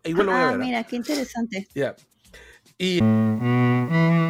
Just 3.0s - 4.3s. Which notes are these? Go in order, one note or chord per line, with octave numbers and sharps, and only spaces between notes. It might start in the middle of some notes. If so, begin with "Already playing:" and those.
Already playing: A2
B2
E3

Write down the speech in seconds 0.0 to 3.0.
Igual lo voy a ah, ver. ¿ah? mira, qué interesante. Ya. Y